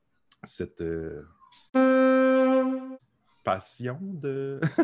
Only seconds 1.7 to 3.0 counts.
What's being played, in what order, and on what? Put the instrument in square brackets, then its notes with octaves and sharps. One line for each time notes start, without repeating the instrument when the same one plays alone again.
[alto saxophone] C4